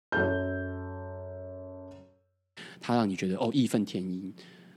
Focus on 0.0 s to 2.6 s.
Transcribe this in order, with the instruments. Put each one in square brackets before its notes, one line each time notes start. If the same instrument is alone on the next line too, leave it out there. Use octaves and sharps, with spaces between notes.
[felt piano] F#2 A4 G6